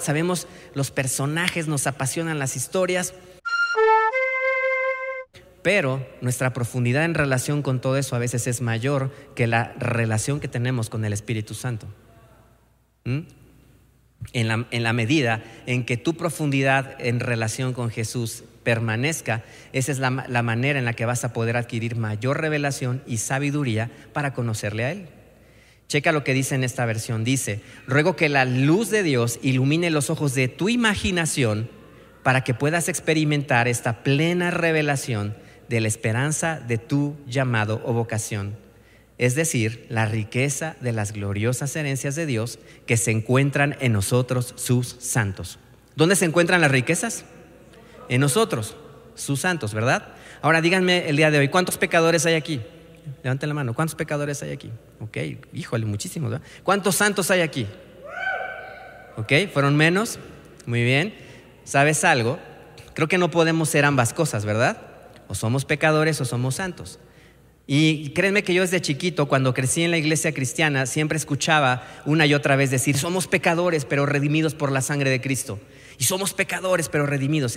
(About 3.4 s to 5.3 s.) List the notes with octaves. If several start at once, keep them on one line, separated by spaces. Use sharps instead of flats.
F6
A4
C5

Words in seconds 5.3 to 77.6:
pero nuestra profundidad en relación con todo eso a veces es mayor que la relación que tenemos con el Espíritu Santo. ¿Mm? En, la, en la medida en que tu profundidad en relación con Jesús permanezca, esa es la, la manera en la que vas a poder adquirir mayor revelación y sabiduría para conocerle a Él. Checa lo que dice en esta versión. Dice, ruego que la luz de Dios ilumine los ojos de tu imaginación para que puedas experimentar esta plena revelación de la esperanza de tu llamado o vocación. Es decir, la riqueza de las gloriosas herencias de Dios que se encuentran en nosotros, sus santos. ¿Dónde se encuentran las riquezas? En nosotros, sus santos, ¿verdad? Ahora díganme el día de hoy, ¿cuántos pecadores hay aquí? Levanten la mano. ¿Cuántos pecadores hay aquí? Ok, híjole, muchísimos. ¿verdad? ¿Cuántos santos hay aquí? Ok, ¿fueron menos? Muy bien. ¿Sabes algo? Creo que no podemos ser ambas cosas, ¿verdad? O somos pecadores o somos santos. Y créanme que yo desde chiquito, cuando crecí en la iglesia cristiana, siempre escuchaba una y otra vez decir, somos pecadores, pero redimidos por la sangre de Cristo. Y somos pecadores, pero redimidos.